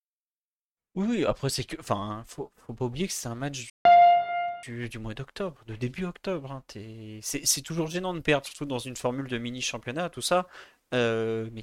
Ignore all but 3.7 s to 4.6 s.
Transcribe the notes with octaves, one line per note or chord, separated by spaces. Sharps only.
F5